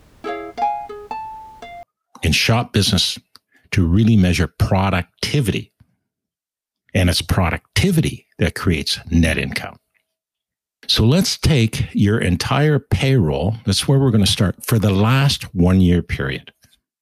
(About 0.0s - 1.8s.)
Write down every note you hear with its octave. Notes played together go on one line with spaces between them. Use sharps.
E4 G#4 C#5 F5
F5 G#5
G#4
A5
F5